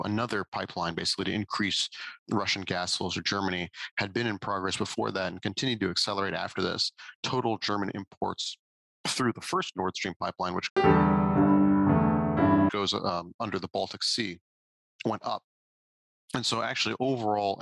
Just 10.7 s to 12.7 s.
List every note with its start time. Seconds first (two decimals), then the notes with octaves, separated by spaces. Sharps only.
10.76 G4
10.84 E2 D3 G3 A4
11.35 G1 G2 G3
11.87 E2 D3 A3
12.37 A1 G2 G3 E4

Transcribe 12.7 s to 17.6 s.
goes um, under the Baltic Sea, went up and so, actually, overall